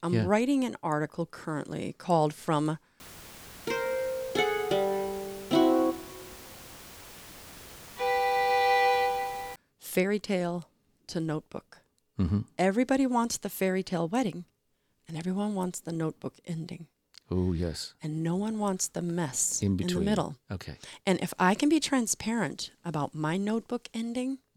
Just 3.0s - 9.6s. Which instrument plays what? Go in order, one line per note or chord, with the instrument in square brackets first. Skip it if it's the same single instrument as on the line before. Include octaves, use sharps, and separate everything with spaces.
[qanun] A#4 C5
G#4 A4 F#5
G3
C4 E4 F#4
[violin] G4 B4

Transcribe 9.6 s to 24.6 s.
Fairy Tale to Notebook. hmm Everybody wants the fairy tale wedding, and everyone wants the notebook ending. Oh, yes. And no one wants the mess In in, between. the middle. Okay. And if I can be transparent about my notebook ending